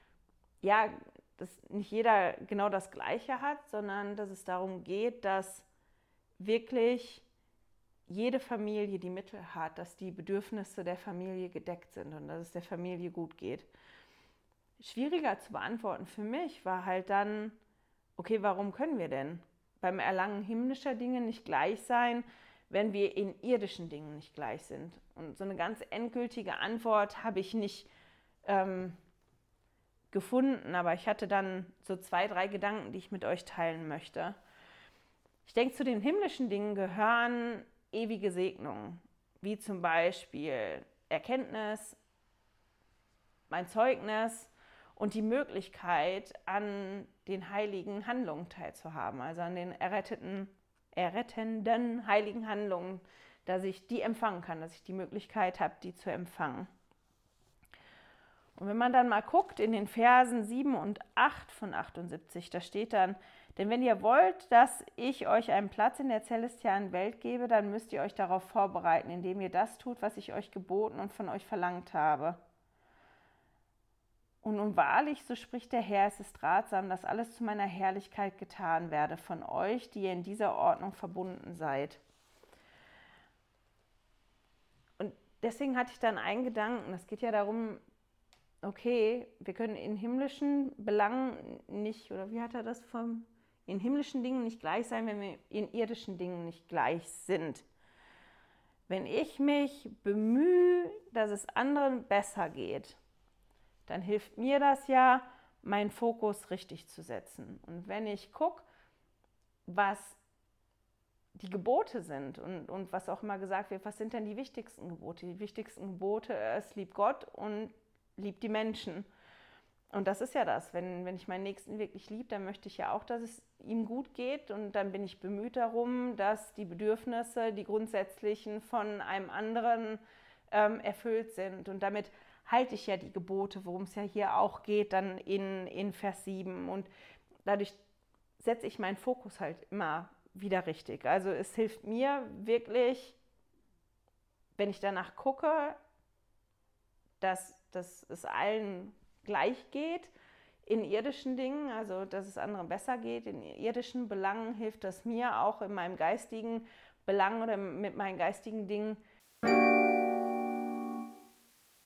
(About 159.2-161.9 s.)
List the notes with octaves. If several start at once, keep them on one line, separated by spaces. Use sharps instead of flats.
A#3 D4 F#4 G4 D7